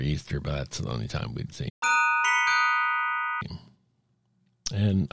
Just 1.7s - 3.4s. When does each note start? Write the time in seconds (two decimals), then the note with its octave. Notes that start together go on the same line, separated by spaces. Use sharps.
1.82 A#5 D#6 F#6 D7 D#7
2.24 B5 B6 C#7 F7 G7
2.47 D#6 F#6 G6 D7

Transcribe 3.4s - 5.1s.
him. And